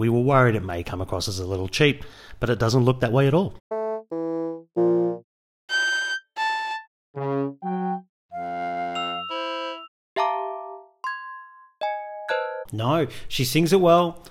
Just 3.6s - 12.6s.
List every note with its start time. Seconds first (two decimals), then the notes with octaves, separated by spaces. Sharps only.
3.71 A3
4.11 E3
4.77 A#2 F3
5.70 G6
6.38 A5
7.16 C#3
7.63 F#3 G5
8.32 F2 F5
8.95 E6 F7
9.30 E4 C5
10.16 G4 E5 F5 A5 A#5 D6
11.04 C6 G#6
11.81 D#5 G#5
12.29 B4 C5 D#5 A5 F#6 G#6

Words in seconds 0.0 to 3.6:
We were worried it may come across as a little cheap, but it doesn't look that way at all.